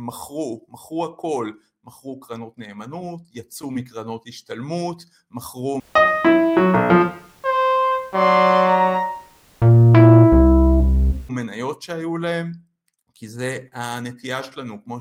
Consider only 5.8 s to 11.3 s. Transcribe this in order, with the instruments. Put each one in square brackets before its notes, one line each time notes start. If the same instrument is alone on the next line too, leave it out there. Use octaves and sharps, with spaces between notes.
[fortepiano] D#5
E4
F#3
B1
F3
[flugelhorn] C5
[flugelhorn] F#3 [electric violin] D5 C6
[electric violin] A#5
[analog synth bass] A#2
[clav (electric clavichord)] E4
[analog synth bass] C2